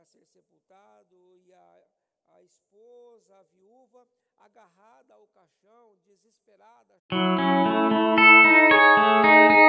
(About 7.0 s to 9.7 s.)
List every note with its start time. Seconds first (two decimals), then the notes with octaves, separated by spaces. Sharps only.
7.12 F#3 E4
7.38 C#4
7.66 A3
7.91 A3
8.18 A4
8.44 D#4
8.70 G#4 C#5
8.97 A3
9.24 D#4
9.50 D#4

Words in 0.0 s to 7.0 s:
ser sepultado, e a, a esposa, a viúva, agarrada ao caixão, desesperada,